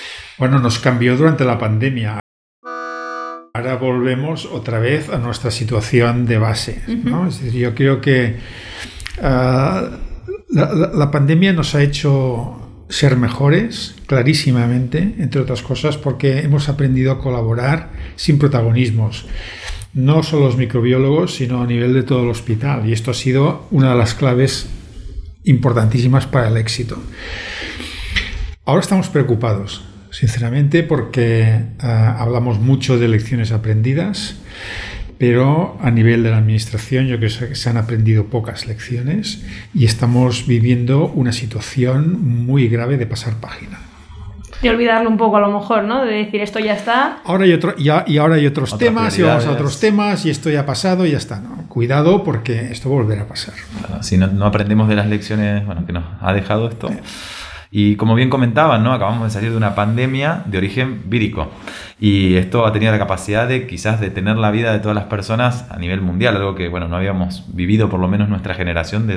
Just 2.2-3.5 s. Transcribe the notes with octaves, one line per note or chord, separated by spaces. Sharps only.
B3 E4 D6